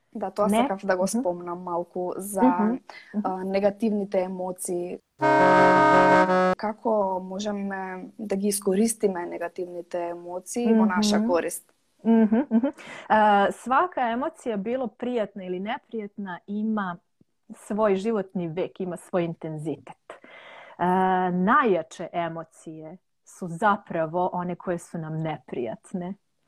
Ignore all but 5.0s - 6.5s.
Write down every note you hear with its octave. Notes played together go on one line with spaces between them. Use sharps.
C#3 D#4
F#3
C#3
C#3
F#3
F#3
F#3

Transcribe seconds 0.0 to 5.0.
Да, тоа не? сакав да го спомнам малку за mm -hmm. негативните емоции.